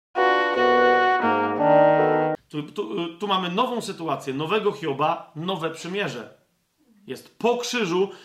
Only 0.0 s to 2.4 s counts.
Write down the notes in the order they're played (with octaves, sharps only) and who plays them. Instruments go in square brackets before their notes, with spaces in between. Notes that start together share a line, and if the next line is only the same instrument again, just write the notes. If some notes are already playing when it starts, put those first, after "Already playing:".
[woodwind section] D4 F4 B4 [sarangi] F#4
[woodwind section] C2 B2 B3 [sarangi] F#4
[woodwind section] G#2 [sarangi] A#3
[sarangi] D#3 [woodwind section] D4
[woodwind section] B3 F#4 A4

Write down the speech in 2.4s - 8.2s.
tu, tu, tu, mamy nową sytuację, nowego Hioba, nowe przymierze. Jest po krzyżu